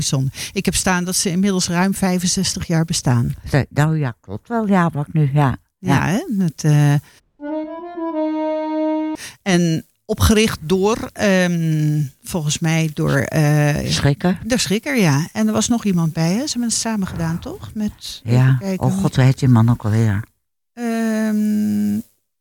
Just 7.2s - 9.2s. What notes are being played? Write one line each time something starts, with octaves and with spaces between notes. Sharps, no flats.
D4
D#4
E4
F4
E4
D#4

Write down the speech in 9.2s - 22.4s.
en opgericht door, um, volgens mij door... Uh, Schrikker. De Schrikker, ja. En er was nog iemand bij, hè? Ze hebben het samen gedaan, toch? Met, ja, oh god, hoe heet die man ook alweer? Um,